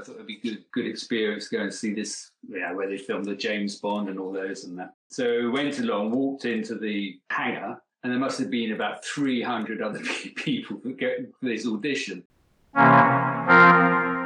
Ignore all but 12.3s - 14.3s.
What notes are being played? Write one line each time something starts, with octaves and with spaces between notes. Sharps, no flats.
C3 E3 A#3 C#4
F3 C4 F4 A#4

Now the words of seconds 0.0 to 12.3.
thought it'd be good good experience going to go and see this. Yeah, where they filmed the James Bond and all those and that. So we went along, walked into the hangar and there must have been about 300 other people for get this audition.